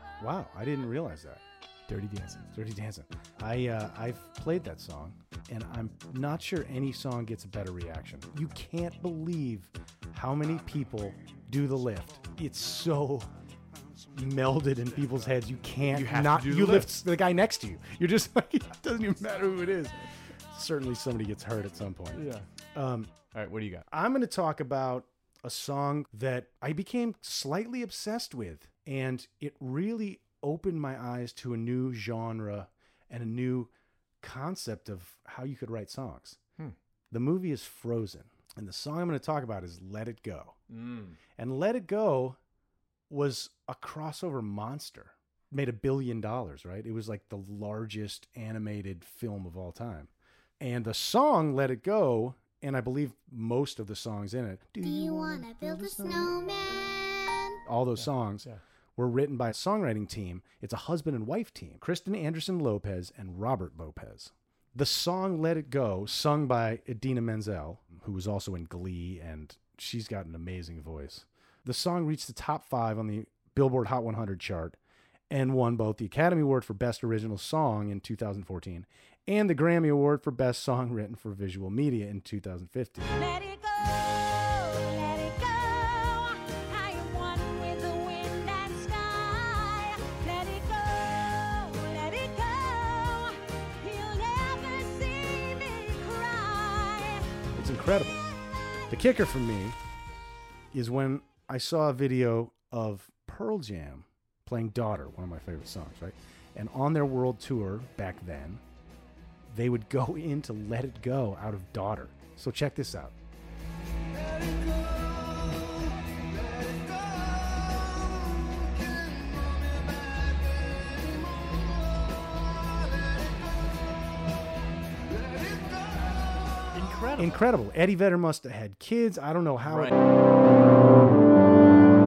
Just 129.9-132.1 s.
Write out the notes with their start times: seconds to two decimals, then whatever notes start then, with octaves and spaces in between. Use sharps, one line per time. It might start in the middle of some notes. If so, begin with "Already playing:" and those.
Already playing: G2 C3 E3 G3 C4
130.43 B2
131.04 D2 A2 D3 G3 D4
131.35 G2
131.66 G2